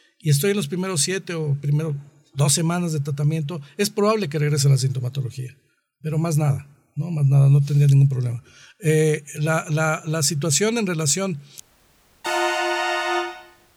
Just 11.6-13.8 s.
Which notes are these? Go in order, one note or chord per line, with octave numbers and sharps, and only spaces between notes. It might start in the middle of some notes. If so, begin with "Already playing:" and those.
F4 D#5 F#5 A5 A#5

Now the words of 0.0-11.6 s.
y estoy en los primeros siete o primeros dos semanas de tratamiento, es probable que regrese la sintomatología, pero más nada, no más nada, no tendría ningún problema. Eh, la, la, la, situación en relación